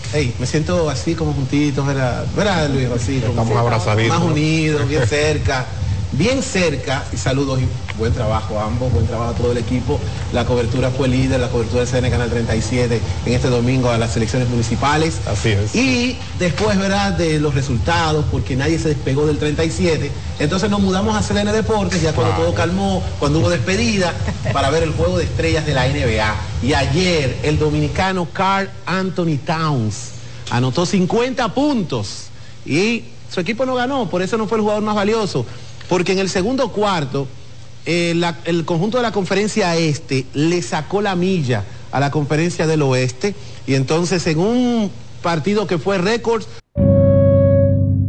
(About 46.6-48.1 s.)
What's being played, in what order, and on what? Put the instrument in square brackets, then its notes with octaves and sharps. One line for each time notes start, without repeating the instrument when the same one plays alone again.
[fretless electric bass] G1 C2 F2 [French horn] C#5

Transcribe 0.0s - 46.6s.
Hey, me siento así como juntitos, ¿verdad? ¿Verdad, Luis? Así, Estamos abrazaditos. Más unidos, bien cerca. Bien cerca, y saludos y buen trabajo a ambos, buen trabajo a todo el equipo. La cobertura fue líder, la cobertura del CN Canal 37 en este domingo a las elecciones municipales. Así es. Y después, ¿verdad?, de los resultados, porque nadie se despegó del 37. Entonces nos mudamos a CLN Deportes, ya cuando todo calmó, cuando hubo despedida, para ver el juego de estrellas de la NBA. Y ayer el dominicano Carl Anthony Towns anotó 50 puntos y su equipo no ganó, por eso no fue el jugador más valioso, porque en el segundo cuarto eh, el conjunto de la conferencia este le sacó la milla a la conferencia del oeste y entonces en un partido que fue récord